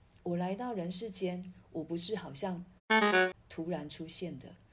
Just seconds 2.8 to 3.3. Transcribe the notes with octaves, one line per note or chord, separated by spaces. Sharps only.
A3
G#3
F#3